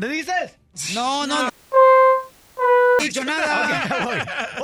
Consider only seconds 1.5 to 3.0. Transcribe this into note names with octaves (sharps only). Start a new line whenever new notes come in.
C5
B4